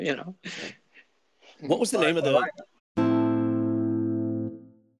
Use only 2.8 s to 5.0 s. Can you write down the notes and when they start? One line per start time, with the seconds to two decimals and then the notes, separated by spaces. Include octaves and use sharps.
2.97 A2 F3 C4 E4 C5 A5